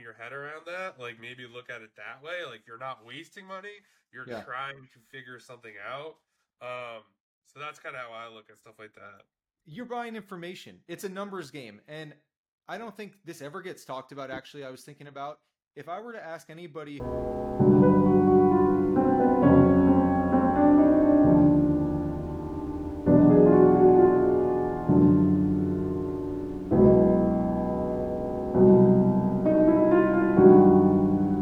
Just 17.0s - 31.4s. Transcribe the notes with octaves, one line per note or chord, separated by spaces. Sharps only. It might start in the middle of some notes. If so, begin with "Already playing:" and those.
Already playing: C#2 B2
G2 D3 F#3
B4
F#4
F#4
F4
C4
B3
F2 C#3 F#3 C#4
C4
C4
D4
D#4
D4
D#2 D3 F3
E2 B2 F#3 D4
G#4
F4
F#4
F#4
F4
F#2 D3 F3
C#2 B2 F#3 E4
C2 B2 F#3
D#4
E4
F4
F4
G2 D#3 F#3 F#4